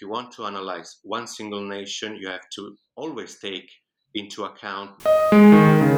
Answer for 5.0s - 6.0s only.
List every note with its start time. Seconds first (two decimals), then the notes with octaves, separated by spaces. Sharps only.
5.06 D#5
5.32 G#3
5.52 D#3
5.67 A#4
5.81 C#3